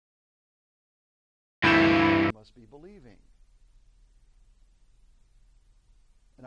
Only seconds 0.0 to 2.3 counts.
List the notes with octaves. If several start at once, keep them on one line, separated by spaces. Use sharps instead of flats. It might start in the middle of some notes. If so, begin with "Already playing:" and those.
D2 G2 E3 E4 G6 E7